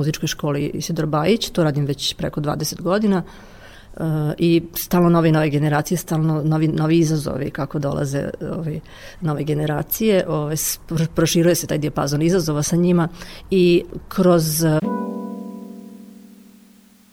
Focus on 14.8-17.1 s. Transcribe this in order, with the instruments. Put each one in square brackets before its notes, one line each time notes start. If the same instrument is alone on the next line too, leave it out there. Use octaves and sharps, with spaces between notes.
[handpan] G3 A3 A#3 C#4 B4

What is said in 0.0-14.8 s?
muzičkoj školi Isidor Bajić, to radim već preko 20 godina uh, i stalno nove nove generacije, stalno novi, novi izazovi kako dolaze ove, nove generacije, ove, proširuje se taj dijapazon izazova sa njima i kroz